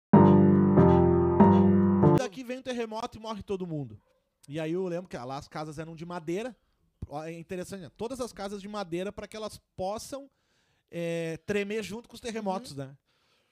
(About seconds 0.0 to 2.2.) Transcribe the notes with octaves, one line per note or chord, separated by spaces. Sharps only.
G2 D3 F3 A#5
F2 C3 F3
G2 F3 A#5
D3 F3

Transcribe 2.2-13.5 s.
daqui vem um terremoto e morre todo mundo. E aí eu lembro que lá as casas eram de madeira. É interessante, né? todas as casas de madeira para que elas possam é, tremer junto com os terremotos, né?